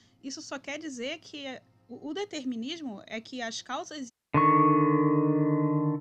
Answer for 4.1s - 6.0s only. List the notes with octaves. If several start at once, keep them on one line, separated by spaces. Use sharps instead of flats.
D3 D#3 C#6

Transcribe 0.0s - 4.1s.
isso só quer dizer que o, determinismo é que as causas